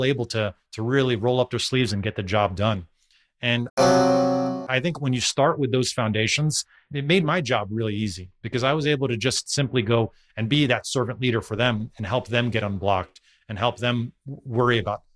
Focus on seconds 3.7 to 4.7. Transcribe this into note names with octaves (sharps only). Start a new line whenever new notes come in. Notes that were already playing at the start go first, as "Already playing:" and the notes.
C3 F3 F#3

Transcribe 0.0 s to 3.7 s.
able to, to really roll up their sleeves and get the job done. And